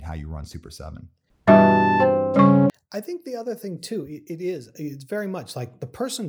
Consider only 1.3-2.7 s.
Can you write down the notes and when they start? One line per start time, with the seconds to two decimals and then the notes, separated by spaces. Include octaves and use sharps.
1.48 G2 B2 E3 G3 E5 A5
2.00 C4
2.36 C#3 G3 C#4 C#6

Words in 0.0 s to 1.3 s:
how you run super 7